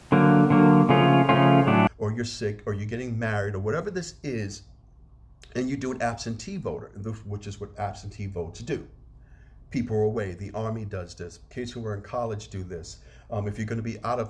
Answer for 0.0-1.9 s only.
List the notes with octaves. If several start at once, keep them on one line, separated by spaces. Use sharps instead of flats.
D3 F#3 A#3
D3 F#3 A#3
C#3 F3 A3 C#4 F4
C#3 F3 A3 C#4 F4
A2 F#3 A3 D4